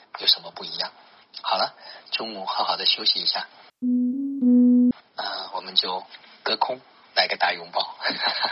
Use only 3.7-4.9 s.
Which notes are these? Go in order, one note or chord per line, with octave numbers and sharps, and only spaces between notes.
B3
C#4
B3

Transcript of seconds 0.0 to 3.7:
有什么不一样。好了，中午好好的休息一下